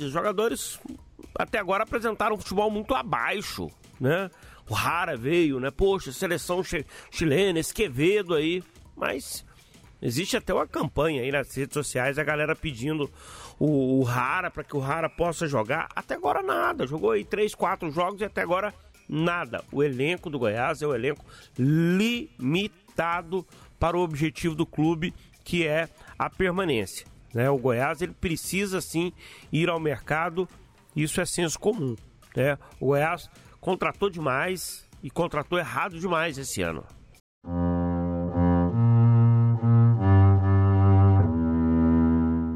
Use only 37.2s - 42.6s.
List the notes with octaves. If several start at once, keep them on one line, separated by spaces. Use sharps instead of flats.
F2
F2
A#2
A#2
G2
G2
E2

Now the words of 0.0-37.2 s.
Os jogadores até agora apresentaram um futebol muito abaixo, né? O Rara veio, né? Poxa, seleção chilena, Esquevedo aí, mas existe até uma campanha aí nas redes sociais, a galera pedindo o, o Rara para que o Rara possa jogar. Até agora nada, jogou aí três, quatro jogos e até agora nada. O elenco do Goiás é o elenco limitado para o objetivo do clube, que é a permanência. Né? O Goiás ele precisa sim ir ao mercado isso é senso comum. Né? O Goiás contratou demais e contratou errado demais esse ano.